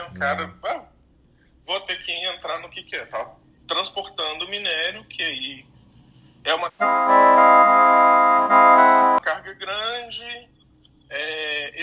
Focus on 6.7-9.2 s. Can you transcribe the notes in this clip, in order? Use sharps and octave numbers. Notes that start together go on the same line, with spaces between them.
G#3 C4 E4 D#5 F5
D5 E5
D#5 F5
G#3 C4 E4
G#3 C4 E4 D#5 F5
E5 F#5